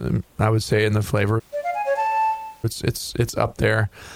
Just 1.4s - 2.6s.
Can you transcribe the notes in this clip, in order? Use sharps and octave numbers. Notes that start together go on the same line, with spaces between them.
D5
F5
G#5
C#5
A5